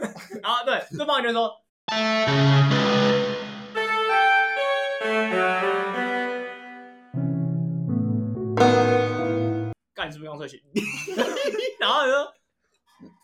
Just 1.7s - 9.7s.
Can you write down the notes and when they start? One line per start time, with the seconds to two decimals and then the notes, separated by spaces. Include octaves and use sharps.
1.89 E5 A5
2.27 C#3
2.71 G#3 B4
3.75 A4
4.10 G5
4.56 C#5
5.01 A3
5.31 F#3
5.61 G3
5.95 B3
7.14 C3 E3 C#4
7.88 A2 A3 B3
8.35 A2 F#4
8.57 D#3 B3
9.18 A2 E4 F5